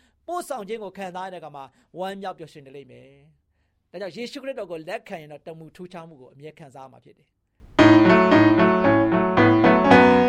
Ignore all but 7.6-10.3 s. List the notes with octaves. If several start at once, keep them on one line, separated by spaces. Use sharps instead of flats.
A2 D#4
F#3 A3
A2 D#4
F#3 A3
A2 C#4
F#3 A3
A2 B3
F#3 A3 B3
C#4
F#2 B3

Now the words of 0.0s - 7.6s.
ပို့ဆောင်ခြင်းကိုခံစားရတဲ့ကမှာဝမ်းမြောက်ပျော်ရွှင်နေလိမ့်မယ်ဒါကြောင့်ယေရှုခရစ်တော်ကိုလက်ခံရင်တော့တမှုထူးခြားမှုကိုအမြဲခံစားရမှာဖြစ်တယ်